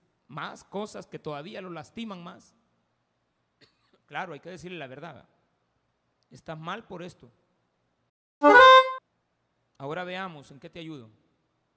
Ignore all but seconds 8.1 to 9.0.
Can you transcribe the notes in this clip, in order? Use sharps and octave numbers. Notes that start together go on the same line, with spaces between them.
D4
G#4
B4
C5